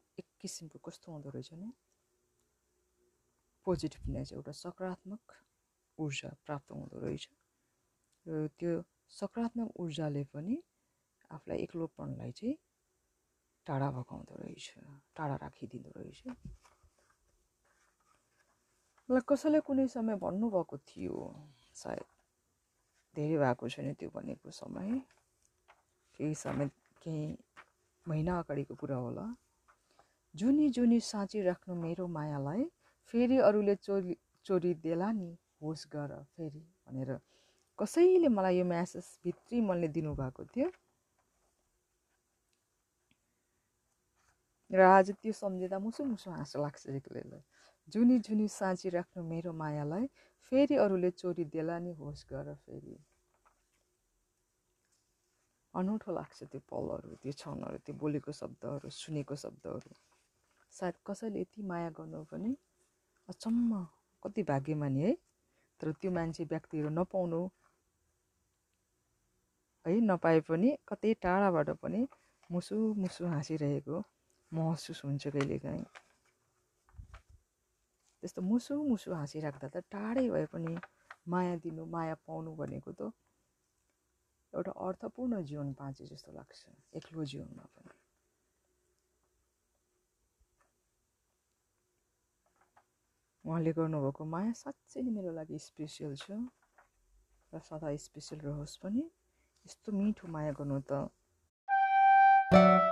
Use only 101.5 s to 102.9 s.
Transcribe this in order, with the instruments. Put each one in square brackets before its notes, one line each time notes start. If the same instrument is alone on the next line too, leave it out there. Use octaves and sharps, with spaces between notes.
[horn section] G5
[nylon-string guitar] F#3 D5 F#5 [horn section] E5